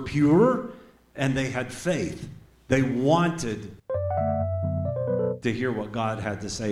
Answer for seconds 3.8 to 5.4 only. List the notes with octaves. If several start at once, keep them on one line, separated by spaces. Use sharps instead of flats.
C5
F#2 D5
F#5
D3 A3 E5
F#2
D3 F#3 B3
B2 D5
C5
F#3 B3 B4
A4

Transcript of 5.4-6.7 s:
to hear what God had to say